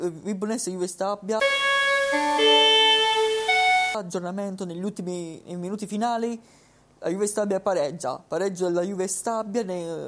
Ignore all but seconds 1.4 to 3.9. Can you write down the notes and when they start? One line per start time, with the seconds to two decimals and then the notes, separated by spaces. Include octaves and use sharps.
1.41 C#5
2.13 D4
2.38 A4
3.48 F#5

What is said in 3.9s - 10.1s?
aggiornamento negli ultimi minuti finali, la Juve Stabia pareggia, pareggio della Juve Stabia